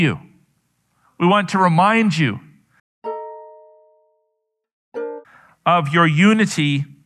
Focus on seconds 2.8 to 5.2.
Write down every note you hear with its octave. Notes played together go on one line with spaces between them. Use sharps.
A4 D#5 A#5
D4 A#4 C5 A5